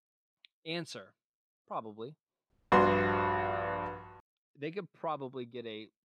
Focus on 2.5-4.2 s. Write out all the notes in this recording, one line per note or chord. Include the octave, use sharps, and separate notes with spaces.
A#1 G2 F#4 B4 C6